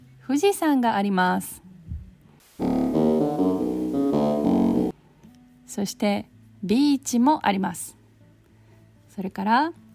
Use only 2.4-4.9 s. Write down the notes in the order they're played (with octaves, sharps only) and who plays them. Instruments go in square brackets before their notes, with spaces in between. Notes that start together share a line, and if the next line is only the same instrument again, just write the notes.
[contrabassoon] D1
D#2
D3
F#2
B1
C#3
D2
F#1
B1